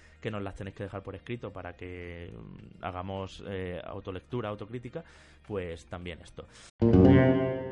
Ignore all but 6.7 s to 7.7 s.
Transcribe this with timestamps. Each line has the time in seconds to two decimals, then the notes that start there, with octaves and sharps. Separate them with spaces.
6.82 A#2
6.93 F#2
7.05 C3